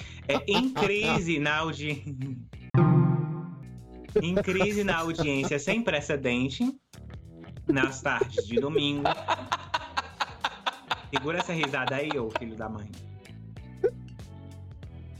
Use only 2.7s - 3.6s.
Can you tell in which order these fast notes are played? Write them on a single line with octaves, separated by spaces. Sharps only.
C3 F3 D#3